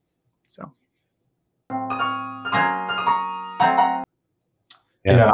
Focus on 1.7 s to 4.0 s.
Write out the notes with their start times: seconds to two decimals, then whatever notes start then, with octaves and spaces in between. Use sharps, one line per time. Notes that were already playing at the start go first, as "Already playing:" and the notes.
Already playing: A2 F#3 C4 F4
1.90 D#6
1.99 C#6 F6
2.45 F6
2.52 F#3 A#3 C#4 C6 D#6
2.89 F6
2.98 D#6
3.06 A#5 C#6
3.60 F#3 A3 C4 F#5 A#5
3.77 F#5 A#5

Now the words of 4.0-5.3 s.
Yeah,